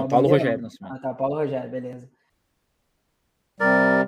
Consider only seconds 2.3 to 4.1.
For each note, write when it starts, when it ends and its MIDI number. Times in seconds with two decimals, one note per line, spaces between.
3.60 4.02 48
3.60 4.02 55
3.60 4.01 70
3.60 4.01 74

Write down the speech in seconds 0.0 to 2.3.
Não, Paulo Rogério. Não. Ah, tá, Paulo Rogério, beleza.